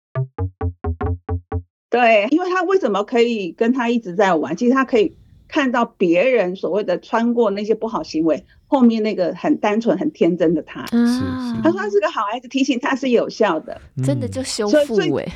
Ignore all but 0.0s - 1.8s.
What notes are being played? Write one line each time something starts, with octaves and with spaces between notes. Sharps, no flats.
C3
F#2
F2
E2
E2
F2
F2
F2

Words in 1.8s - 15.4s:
对，因为他为什么可以跟他一直在玩？其实他可以看到别人所谓的穿过那些不好行为后面那个很单纯、很天真的他。是是。他说他是个好孩子，提醒他是有效的，真的就修复哎。